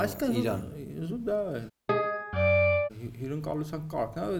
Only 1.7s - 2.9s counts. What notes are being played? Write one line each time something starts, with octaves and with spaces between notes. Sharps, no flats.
G#4 D#5
F#2 D5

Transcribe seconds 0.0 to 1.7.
Իրան։ Այսինքն դա